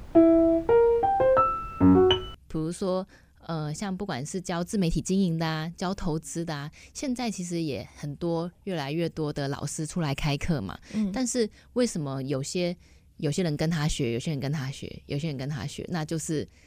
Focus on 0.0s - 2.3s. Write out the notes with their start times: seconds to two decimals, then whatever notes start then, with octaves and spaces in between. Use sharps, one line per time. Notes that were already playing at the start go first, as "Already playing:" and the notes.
0.15 E4
0.69 A#4
1.03 G5
1.20 C5
1.37 E6
1.81 F#2
1.95 F#4
2.11 F#7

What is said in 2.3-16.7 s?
比如说，呃，像不管是教自媒体经营的啊，教投资的啊，现在其实也很多，越来越多的老师出来开课嘛。嗯。但是为什么有些有些人跟他学，有些人跟他学，有些人跟他学，那就是